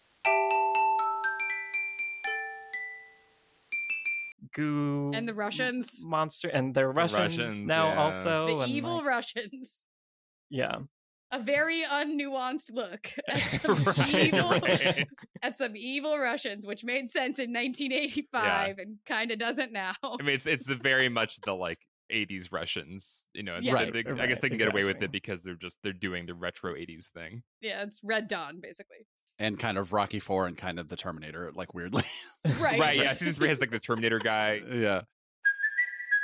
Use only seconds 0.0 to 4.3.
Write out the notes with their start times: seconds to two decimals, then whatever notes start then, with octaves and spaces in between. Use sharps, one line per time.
0.25 G4 E5 G5 A5
0.51 A5
0.75 A5
0.99 E6
1.24 G6
1.40 D7
1.50 B6
1.74 D7
1.99 D7
2.24 A4 G5 A6
2.73 B6
3.72 D7
3.90 E7
4.06 D7